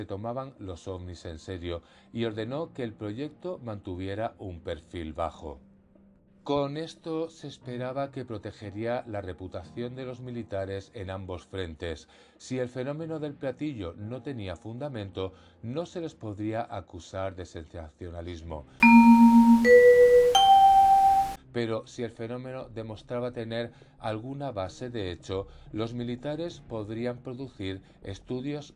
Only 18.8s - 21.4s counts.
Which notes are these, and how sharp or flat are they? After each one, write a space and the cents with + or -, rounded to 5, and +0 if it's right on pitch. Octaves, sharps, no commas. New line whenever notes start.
A#3 -5
B4 -15
G5 -5